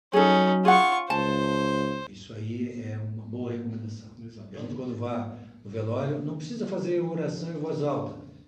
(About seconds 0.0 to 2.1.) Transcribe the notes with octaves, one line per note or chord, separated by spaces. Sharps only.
F#3 C#4 D#4 G#4 A4
F4 G#4 F#5 C#6
C#2 C5 A5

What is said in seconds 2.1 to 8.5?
Isso aí é uma boa recomendação. Exatamente. A gente, quando vá no velório, não precisa fazer oração em voz alta.